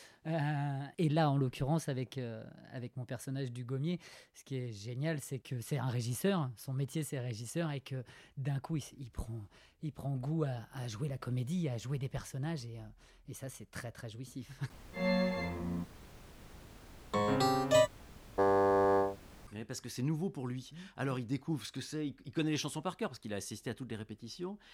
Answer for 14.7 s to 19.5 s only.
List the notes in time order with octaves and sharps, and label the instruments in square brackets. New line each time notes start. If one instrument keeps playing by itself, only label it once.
[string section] F#3 A#3 C#5 A5 C7
F2
[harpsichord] G#2 [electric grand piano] C#6
[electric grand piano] C#3 C4
[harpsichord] G4
[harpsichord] D5 B5 [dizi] D#5
[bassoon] G2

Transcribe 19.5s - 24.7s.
Parce que c'est nouveau pour lui. Alors il découvre ce que c'est, il, connaît les chansons par cœur parce qu'il a assisté à toutes les répétitions.